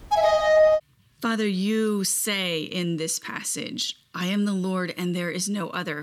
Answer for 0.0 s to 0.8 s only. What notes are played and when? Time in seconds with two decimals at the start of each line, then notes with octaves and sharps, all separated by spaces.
0.11 G#5
0.17 E5
0.22 D#5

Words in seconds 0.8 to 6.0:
Father, you say in this passage, I am the Lord and there is no other.